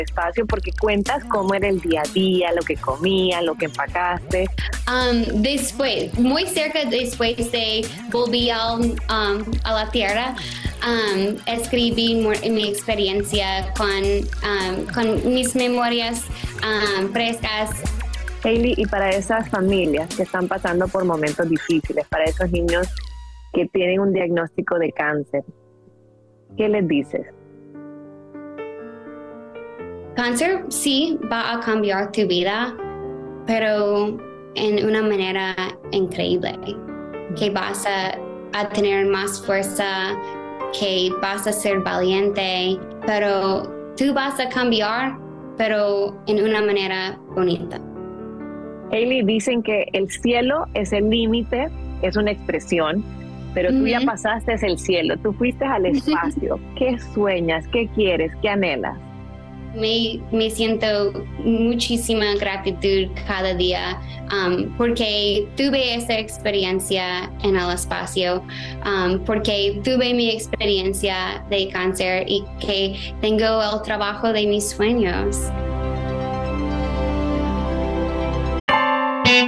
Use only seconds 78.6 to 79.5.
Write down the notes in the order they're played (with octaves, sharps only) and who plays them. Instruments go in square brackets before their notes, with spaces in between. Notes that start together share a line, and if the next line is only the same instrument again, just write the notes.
[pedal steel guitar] C4 C#5 D5 [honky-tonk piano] A5 C6 C7
[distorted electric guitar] B3